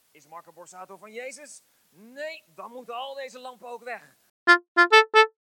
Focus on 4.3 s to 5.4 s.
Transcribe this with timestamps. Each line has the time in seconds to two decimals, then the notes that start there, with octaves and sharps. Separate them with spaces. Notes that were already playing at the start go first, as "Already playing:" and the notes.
4.48 F4
4.77 F4
4.92 A4
5.15 A4